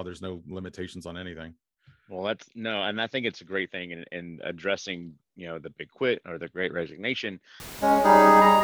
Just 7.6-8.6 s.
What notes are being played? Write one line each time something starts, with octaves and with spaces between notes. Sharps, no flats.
G#3 C#4
G3 D#4 G#4
A#5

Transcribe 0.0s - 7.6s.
There's no limitations on anything. Well, that's no, and I think it's a great thing in, in addressing, you know, the big quit or the great resignation